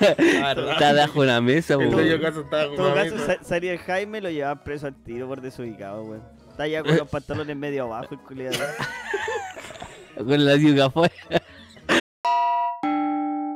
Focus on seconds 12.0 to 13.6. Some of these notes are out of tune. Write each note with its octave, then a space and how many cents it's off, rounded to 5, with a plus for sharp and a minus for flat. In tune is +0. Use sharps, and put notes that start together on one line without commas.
F5 -15 B5 -40
D4 +20 G5 +0